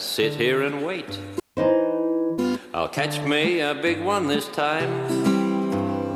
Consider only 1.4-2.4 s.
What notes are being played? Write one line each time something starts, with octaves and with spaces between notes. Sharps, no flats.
E3 D#4 C5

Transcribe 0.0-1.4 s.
sit here and wait.